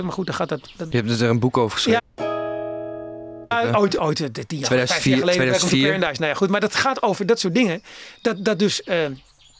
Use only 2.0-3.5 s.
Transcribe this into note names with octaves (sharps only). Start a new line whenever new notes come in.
A#2 E4 G#4 D#5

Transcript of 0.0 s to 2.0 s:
Maar goed, dan gaat dat... dat Je hebt er een boek over geschreven.